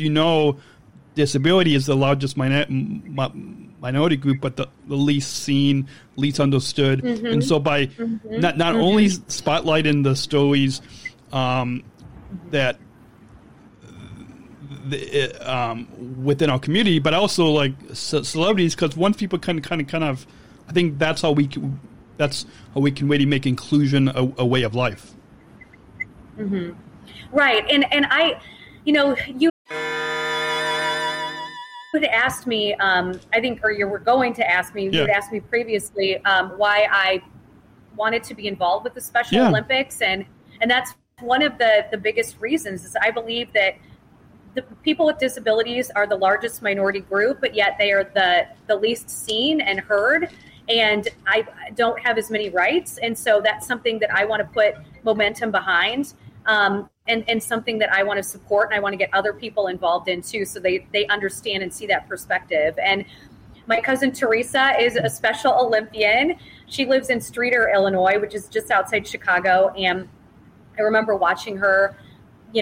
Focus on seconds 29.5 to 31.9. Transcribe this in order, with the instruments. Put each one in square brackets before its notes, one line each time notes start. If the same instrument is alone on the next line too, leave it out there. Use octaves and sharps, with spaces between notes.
[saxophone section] F2 D#3 [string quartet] B5 A6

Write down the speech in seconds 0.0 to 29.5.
you know disability is the largest minority group, but the, the least seen, least understood. Mm-hmm. And so by mm-hmm. not not mm-hmm. only spotlighting the stories um, that the, um, within our community, but also like celebrities, because once people kind of kind of kind of, I think that's how we can, that's how we can really make inclusion a, a way of life. Mm-hmm. Right, and and I you know, you